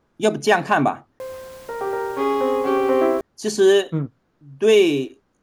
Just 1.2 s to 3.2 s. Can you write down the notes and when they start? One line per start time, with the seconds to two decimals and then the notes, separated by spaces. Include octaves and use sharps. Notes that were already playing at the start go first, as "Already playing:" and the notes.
Already playing: C5
1.69 A#4
1.81 G4
1.93 A#4
2.17 C#4 G#4
2.41 C4
2.64 C#4 G4
2.77 C#4
2.89 C4
3.01 E4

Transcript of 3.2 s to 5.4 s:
其实，嗯，对，